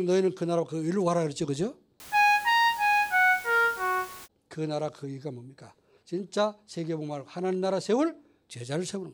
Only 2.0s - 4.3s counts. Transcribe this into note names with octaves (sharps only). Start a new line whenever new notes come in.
G#5
A#5
G#5
F#5
A#4
F#4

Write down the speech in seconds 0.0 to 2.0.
너희는 그 나라 그 일로 가라 그랬죠. 그죠?